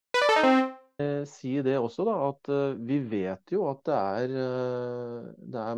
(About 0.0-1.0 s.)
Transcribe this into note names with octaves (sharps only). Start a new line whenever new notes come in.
B4
D5
A4
D#4
C4